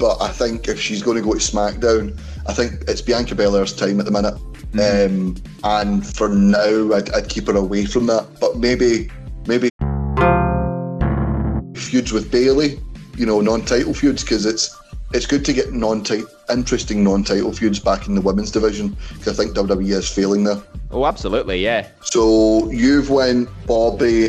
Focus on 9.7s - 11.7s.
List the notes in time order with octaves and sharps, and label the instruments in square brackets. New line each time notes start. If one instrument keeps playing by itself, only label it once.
[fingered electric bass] C#2
[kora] C3 F3
[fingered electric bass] C#2 A2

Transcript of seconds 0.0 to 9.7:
But I think if she's going to go to SmackDown, I think it's Bianca Belair's time at the minute. Um, and for now, I'd, I'd keep her away from that. But maybe, maybe